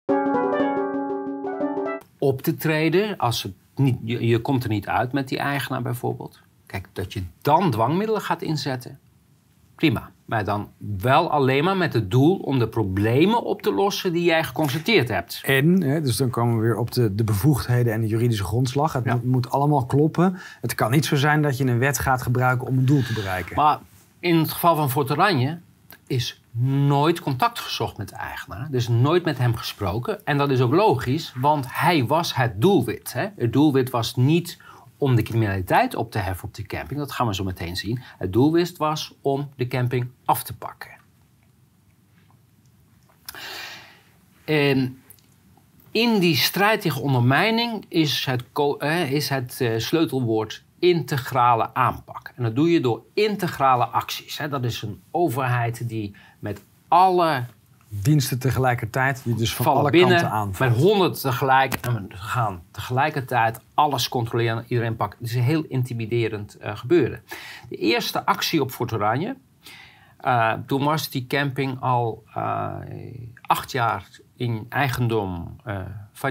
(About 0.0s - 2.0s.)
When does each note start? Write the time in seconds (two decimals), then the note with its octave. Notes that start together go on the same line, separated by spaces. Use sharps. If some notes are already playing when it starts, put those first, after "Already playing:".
0.09 C#4 G4 C#5
0.26 C#4
0.34 B3 B4
0.43 G4
0.52 D5
0.59 C#4 C#5
0.77 G4
0.94 C#4
1.10 G4
1.27 C#4
1.44 G4 F#5
1.53 E5
1.60 C#4 D4 D5
1.77 G4
1.86 E5